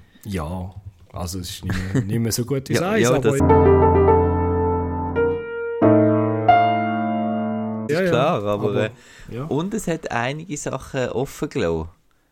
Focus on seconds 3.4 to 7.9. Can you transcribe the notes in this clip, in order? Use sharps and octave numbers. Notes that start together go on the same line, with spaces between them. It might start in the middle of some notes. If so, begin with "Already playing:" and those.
Already playing: F1 F2 D3
A4
G4
A4
G4
A4
A#4
A2 A3 D#4
F5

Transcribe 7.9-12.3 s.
ja, ist ja. klar, aber, äh, ja. Und es hat einige Sachen offen gelassen.